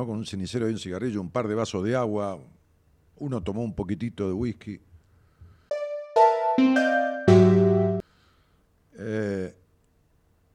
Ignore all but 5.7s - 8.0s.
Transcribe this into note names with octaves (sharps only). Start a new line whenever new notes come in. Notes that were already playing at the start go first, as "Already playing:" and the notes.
D5
A#4 B4 E5 A5
C4
D5 D#5 F5 G6
G#2 F#3 F#4 G4 E5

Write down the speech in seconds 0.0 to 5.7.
con un cenicero y un cigarrillo, un par de vasos de agua, uno tomó un poquitito de whisky.